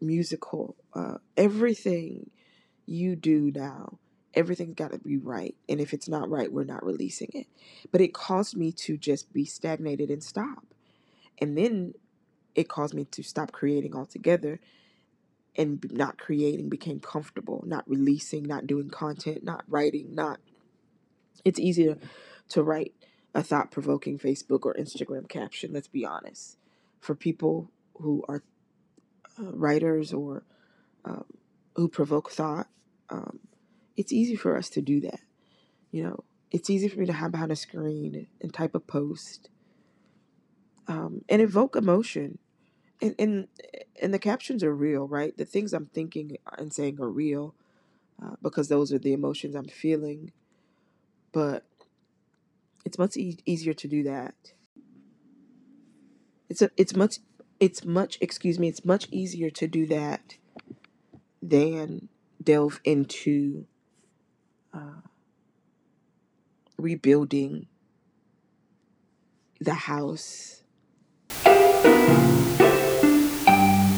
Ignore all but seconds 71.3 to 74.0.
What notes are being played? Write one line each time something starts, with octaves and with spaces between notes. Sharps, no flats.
G4 G#4 B4 E5 F5 G5
B3 D4 E4 F#4 A#4 B4
F2 A#2 C#3 F3
F#4 G4 A4 B4 C5 E5
D4
G2 G5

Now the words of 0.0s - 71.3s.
musical, uh, everything you do now, everything's got to be right. And if it's not right, we're not releasing it. But it caused me to just be stagnated and stop. And then it caused me to stop creating altogether and not creating became comfortable, not releasing, not doing content, not writing, not it's easier to write a thought provoking Facebook or Instagram caption, let's be honest. For people who are uh, writers or um, who provoke thought, um, it's easy for us to do that. You know, it's easy for me to hide behind a screen and type a post um, and evoke emotion. And, and and the captions are real, right? The things I'm thinking and saying are real uh, because those are the emotions I'm feeling. But it's much e- easier to do that It's a it's much it's much excuse me, it's much easier to do that than delve into uh, rebuilding the house